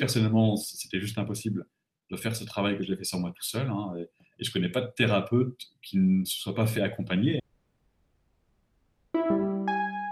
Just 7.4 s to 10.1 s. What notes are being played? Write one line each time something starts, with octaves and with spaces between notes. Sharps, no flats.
E4
G3
G#5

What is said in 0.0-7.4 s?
Personnellement, c'était juste impossible de faire ce travail que j'ai fait sur moi tout seul. Hein, et, je ne connais pas de thérapeute qui ne se soit pas fait accompagner.